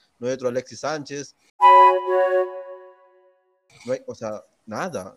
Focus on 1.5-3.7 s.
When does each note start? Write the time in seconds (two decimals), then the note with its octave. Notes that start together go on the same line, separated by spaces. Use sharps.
1.60 F#4 C#5 G#5 B5
2.05 F#4 C#5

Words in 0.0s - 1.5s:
no hay otro Alexis Sánchez,